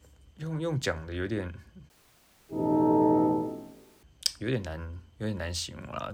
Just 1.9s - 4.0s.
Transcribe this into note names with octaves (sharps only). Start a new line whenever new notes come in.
A1 F2 B2 D#4 G4 A4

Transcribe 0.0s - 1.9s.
用用讲的有点